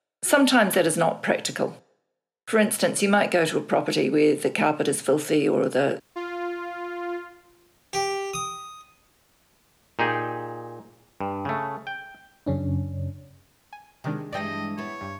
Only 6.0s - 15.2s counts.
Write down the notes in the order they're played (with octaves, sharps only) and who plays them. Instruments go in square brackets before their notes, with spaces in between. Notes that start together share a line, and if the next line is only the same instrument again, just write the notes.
[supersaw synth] F4
[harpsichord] G4
D#6
[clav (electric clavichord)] A#2 D#4 G4 G#4
G2
C#3 A3
G5
[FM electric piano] F#2 C#3 C#4 D4
[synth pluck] G#5
[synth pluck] C3 D#3 D4 [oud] G#3
[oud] G2 E3 G#3 [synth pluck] D5 G5 A#6 [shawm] D#5
[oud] B3 E4 [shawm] C#5
[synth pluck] G2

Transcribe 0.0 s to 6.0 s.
Sometimes that is not practical. For instance, you might go to a property where the carpet is filthy or the